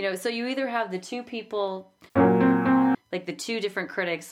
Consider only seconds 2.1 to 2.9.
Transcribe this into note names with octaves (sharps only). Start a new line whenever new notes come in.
A#2 F#3 A#3 C#4
C4
C4